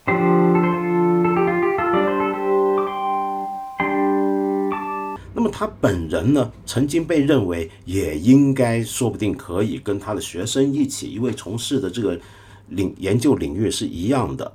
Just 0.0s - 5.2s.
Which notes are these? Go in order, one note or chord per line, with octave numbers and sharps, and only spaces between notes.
D3 F3 D4 G4 C5
A4
C5
F4 A4
A4
G4
F4
G4
F4 A4
G3 D4 D5
C5
A4
G4 C5
D6
G5 C6
G3 D4 G5 C6
A5 D6